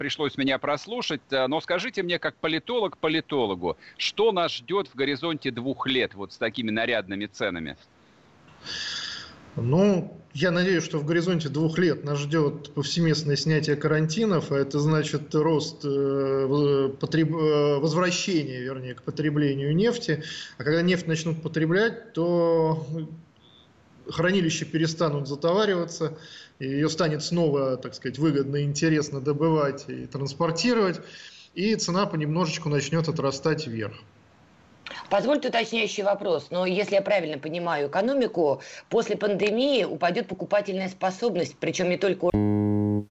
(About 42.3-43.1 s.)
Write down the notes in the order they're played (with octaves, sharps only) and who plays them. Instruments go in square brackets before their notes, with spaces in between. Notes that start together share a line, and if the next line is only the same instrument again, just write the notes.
[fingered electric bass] G#2